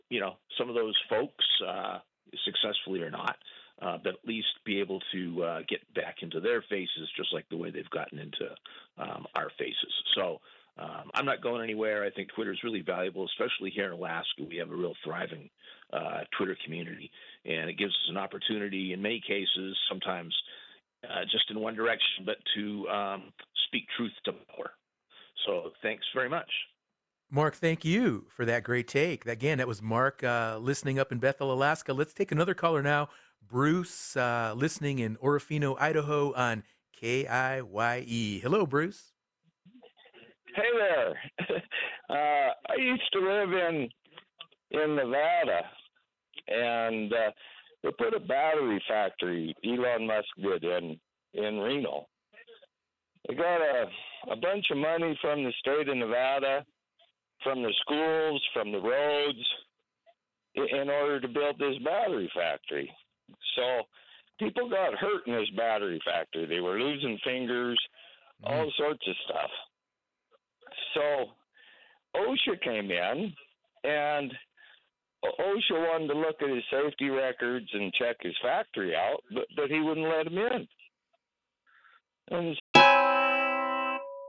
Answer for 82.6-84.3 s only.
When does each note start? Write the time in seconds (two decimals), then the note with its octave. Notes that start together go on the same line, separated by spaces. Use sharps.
82.75 C4 E4 C#5 G#5 B5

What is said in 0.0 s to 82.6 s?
you know, some of those folks uh, successfully or not uh, but at least be able to uh, get back into their faces just like the way they've gotten into um, our faces. So um, I'm not going anywhere. I think Twitter is really valuable, especially here in Alaska. We have a real thriving uh, Twitter community, and it gives us an opportunity in many cases, sometimes uh, just in one direction, but to um, speak truth to power. So thanks very much. Mark, thank you for that great take. Again, that was Mark uh, listening up in Bethel, Alaska. Let's take another caller now. Bruce, uh, listening in Orofino, Idaho on KIYE. Hello, Bruce. Hey there. Uh, I used to live in in Nevada, and uh, they put a battery factory. Elon Musk did in in Reno. They got a a bunch of money from the state of Nevada, from the schools, from the roads, in order to build this battery factory. So people got hurt in this battery factory. They were losing fingers, mm-hmm. all sorts of stuff. So OSHA came in and OSHA wanted to look at his safety records and check his factory out, but, but he wouldn't let him in. And